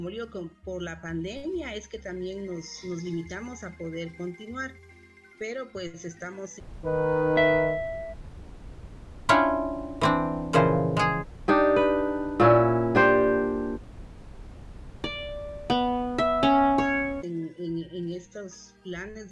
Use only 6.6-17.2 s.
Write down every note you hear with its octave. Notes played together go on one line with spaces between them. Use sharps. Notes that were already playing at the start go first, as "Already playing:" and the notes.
D#3 D#4 B4
E5
C#4 D4 E4 F4 C#5 G5
E3 C4 D4
A#2 C#3 E3 F3 C5
G#3 G#4
D4 D#4 G4
B4
A#2 C#4 E4
D4 G4 C5
D5
B3
E5
C#4
C#5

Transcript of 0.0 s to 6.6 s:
como digo, por la pandemia es que también nos, limitamos a poder continuar, pero pues estamos